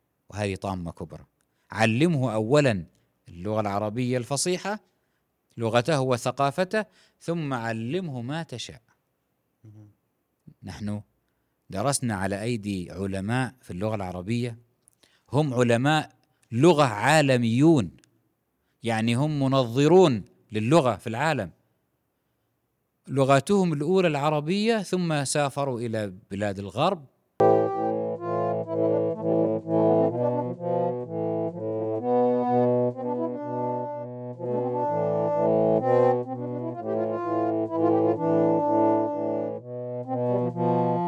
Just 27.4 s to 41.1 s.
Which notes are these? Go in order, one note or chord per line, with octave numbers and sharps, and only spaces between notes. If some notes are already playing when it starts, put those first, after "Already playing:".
Already playing: A2 E3 G4
A2 E3
A2 E3 F4
A2 E3 E4
E4
D4
A2 A3
E3
G3
G3
E3
A2 E3
A3
B3
C4
B2 F3
D4
D4
F3
B2 F3
A2 E3
A2 E3 F3
E3
F3
A3
B2 B3
B2
B2 C4
D4
E4
D4
B2
B2
B2 F3
A3
D4
C4
D4
A2 E3
A2 E3
B2 C4
B2 C4
D4
D4
E4
A2 F4
E3
G4
F4
F4
A2 E3
A2 E3 E4
F4
G4
F4
A2 E3 D4
A2 E3
A2 E3
B2
B2 C4
G3
F3
B2 F3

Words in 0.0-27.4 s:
وهذه طامة كبرى. علمه أولا اللغة العربية الفصيحة لغته وثقافته ثم علمه ما تشاء. نحن درسنا على أيدي علماء في اللغة العربية. هم علماء لغة عالميون. يعني هم منظرون للغة في العالم. لغتهم الأولى العربية ثم سافروا إلى بلاد الغرب